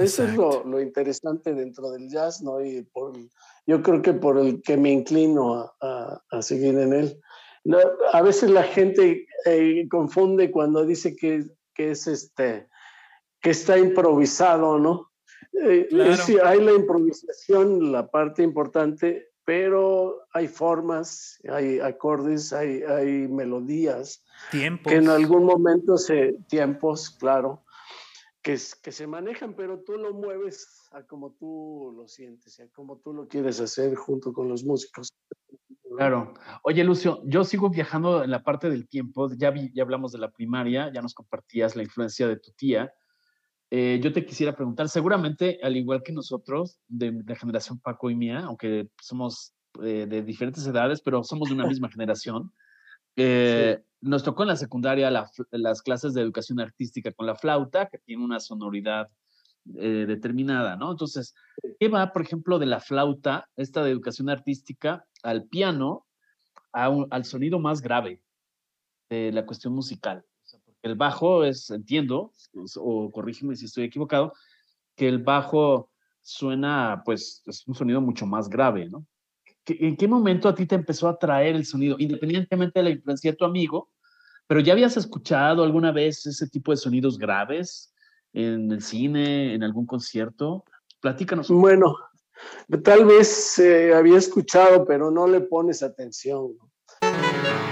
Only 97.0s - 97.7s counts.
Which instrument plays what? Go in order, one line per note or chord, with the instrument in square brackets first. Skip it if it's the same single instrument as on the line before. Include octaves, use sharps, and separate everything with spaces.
[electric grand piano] F#3 [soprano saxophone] A4
[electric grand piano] E3
[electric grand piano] D3 [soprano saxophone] B4
[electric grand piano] C#3
[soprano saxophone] C#5
[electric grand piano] A2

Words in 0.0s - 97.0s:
Eso es lo, interesante dentro del jazz, ¿no? Y por, yo creo que por el que me inclino a, seguir en él. a veces la gente eh, confunde cuando dice que, que, es este, que está improvisado, ¿no? Eh, hay la improvisación, la parte importante, pero hay formas, hay acordes, hay, hay melodías. Tiempos. Que en algún momento se. Tiempos, claro. Que, que se manejan, pero tú lo mueves a como tú lo sientes, a como tú lo quieres hacer junto con los músicos. Claro. Oye, Lucio, yo sigo viajando en la parte del tiempo. Ya, ya hablamos de la primaria, ya nos compartías la influencia de tu tía. Eh, yo te quisiera preguntar, seguramente, al igual que nosotros, de la generación Paco y mía, aunque somos eh, de diferentes edades, pero somos de una misma generación, eh, nos tocó en la secundaria las clases de educación artística con la flauta, que tiene una sonoridad determinada, ¿no? Entonces, ¿qué va, por ejemplo, de la flauta, esta de educación artística, al piano, al sonido más grave de la cuestión musical? el bajo es, entiendo, o corrígeme si estoy equivocado, que el bajo suena, pues, es un sonido mucho más grave, ¿no? ¿En qué momento a ti te empezó a traer el sonido, independientemente de la influencia de tu amigo, pero ya habías escuchado alguna vez ese tipo de sonidos graves en el cine, en algún concierto? Platícanos. Bueno, tal vez eh, había escuchado, pero no le pones atención. ¿no?